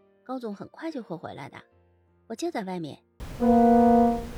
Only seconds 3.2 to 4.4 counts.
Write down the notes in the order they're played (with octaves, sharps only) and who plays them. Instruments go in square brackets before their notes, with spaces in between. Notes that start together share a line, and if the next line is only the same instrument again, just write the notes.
[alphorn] A#3 [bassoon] B3